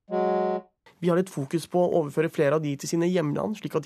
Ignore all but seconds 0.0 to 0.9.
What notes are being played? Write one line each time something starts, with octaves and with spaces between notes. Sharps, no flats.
F#3 G#3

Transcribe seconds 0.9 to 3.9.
Vi har et fokus på å overføre flere av de til sine hjemland, slik at